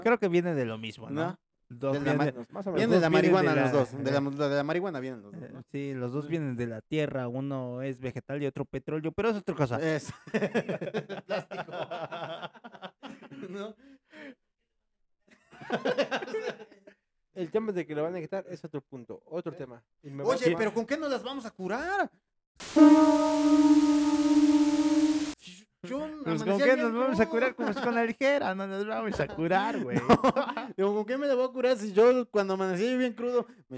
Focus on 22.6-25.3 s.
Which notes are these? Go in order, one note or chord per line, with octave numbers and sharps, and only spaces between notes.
D4 D#4